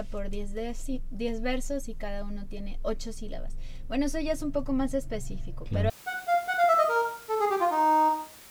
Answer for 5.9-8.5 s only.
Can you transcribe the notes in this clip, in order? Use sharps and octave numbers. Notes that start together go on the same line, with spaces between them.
F#5
F5
F#5
F5
E5
D#5
A#4
A4
G#4
G4
F4
D#4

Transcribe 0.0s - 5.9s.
por 10 deci- 10 versos y cada uno tiene 8 sílabas. Bueno, eso ya es un poco más específico, Claro.